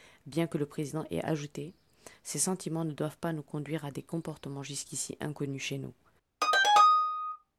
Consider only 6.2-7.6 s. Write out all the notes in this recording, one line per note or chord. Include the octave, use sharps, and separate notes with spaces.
D#6
G5
G#5
D#6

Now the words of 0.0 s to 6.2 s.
bien que le président ait ajouté Ces sentiments ne doivent pas nous conduire à des comportements jusqu'ici inconnus chez nous